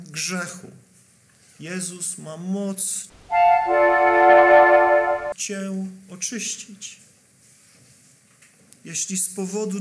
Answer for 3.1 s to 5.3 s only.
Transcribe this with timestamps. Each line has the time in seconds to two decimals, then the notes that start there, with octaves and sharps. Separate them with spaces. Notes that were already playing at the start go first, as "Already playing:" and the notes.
3.30 F5 F#5 A5
3.65 F4 A4 D5 F#5